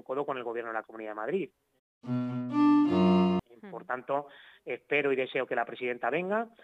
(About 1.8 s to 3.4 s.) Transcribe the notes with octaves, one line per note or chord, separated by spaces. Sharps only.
B2
D4
F#2 F4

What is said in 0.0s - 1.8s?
codo con el Gobierno de la Comunidad de Madrid